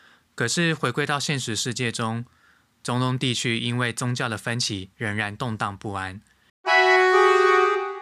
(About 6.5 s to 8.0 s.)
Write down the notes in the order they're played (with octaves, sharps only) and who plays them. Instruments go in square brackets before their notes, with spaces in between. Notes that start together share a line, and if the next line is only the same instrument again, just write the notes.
[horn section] F#4 [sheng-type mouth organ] E5 G#5 B5
[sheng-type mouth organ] G4 G#4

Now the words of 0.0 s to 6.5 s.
可是回归到现实世界中，中东地区因为宗教的分歧仍然动荡不安。